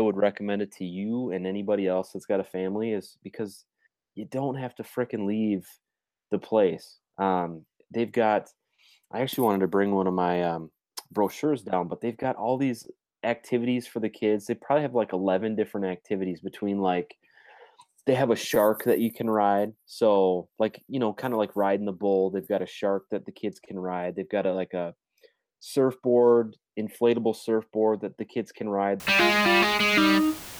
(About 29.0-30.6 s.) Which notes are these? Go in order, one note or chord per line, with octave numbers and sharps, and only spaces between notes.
G3
G#3 F4
G3 F4
G#3
G#3
G3 D#4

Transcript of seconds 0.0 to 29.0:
would recommend it to you and anybody else that's got a family is because you don't have to frickin' leave the place. Um, they've got. I actually wanted to bring one of my um, brochures down, but they've got all these activities for the kids. They probably have like 11 different activities between like they have a shark that you can ride. So like, you know, kind of like riding the bull. They've got a shark that the kids can ride. They've got a like a surfboard, inflatable surfboard that the kids can ride.